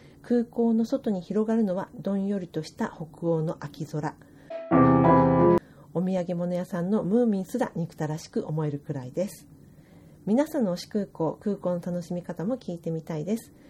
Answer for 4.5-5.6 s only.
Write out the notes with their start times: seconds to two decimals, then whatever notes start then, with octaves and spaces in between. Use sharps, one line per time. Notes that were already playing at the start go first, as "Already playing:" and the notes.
Already playing: E5
4.71 E2 C3 E3
5.04 E2 C3 E3 G#5 B5
5.39 F3 G#3